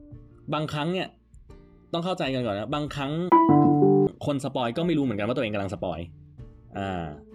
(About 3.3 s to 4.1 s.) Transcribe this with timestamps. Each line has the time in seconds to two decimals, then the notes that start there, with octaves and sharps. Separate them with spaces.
3.32 E4 B5
3.49 D3
3.65 D3
3.82 G3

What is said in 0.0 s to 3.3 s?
บางครั้งเนี่ยต้องเข้าใจกันก่อนนะบางครั้ง